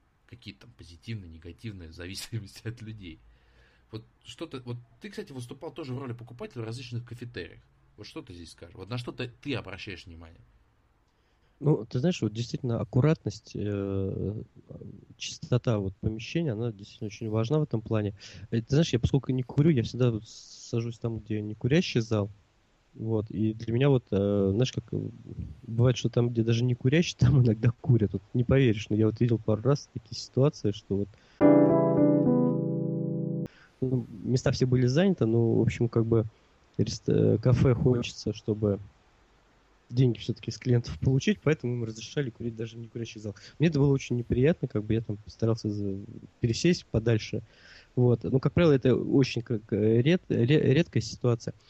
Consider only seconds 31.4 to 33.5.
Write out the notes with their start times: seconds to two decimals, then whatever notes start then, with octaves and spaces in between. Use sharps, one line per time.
31.41 C#3 E3 G3 D4
31.69 E4
31.97 D4
32.26 B3